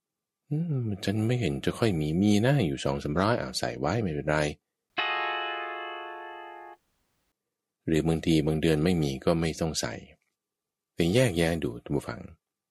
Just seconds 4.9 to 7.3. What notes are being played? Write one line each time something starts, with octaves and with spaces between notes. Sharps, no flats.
F4 F#4 G#4 A4 D#5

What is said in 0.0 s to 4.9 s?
ฉันไม่เห็นจะค่อยมีมีนะอยู่สองสามร้อยเอาใส่ไว้ไม่เป็นไร